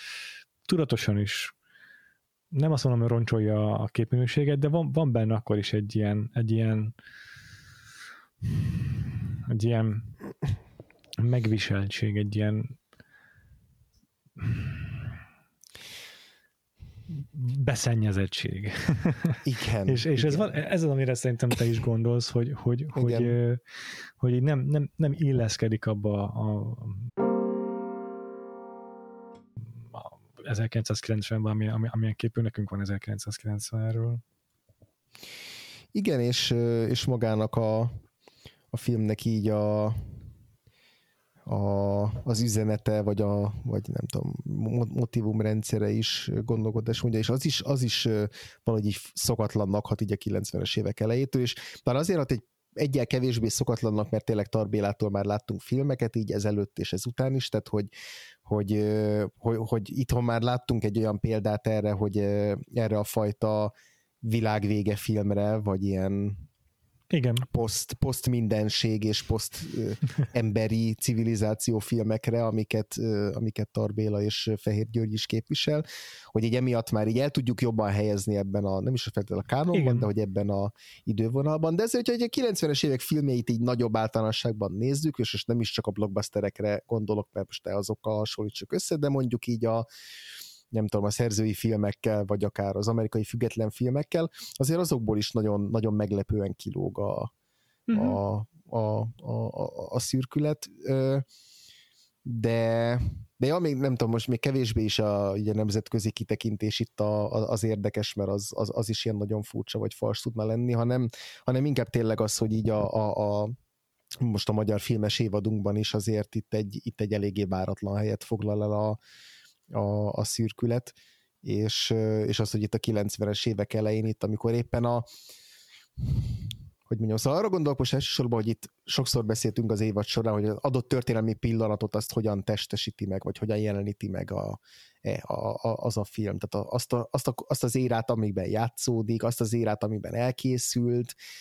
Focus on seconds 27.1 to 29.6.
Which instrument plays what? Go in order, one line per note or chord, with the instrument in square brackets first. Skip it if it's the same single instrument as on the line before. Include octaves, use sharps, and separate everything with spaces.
[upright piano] G3 A#3 C4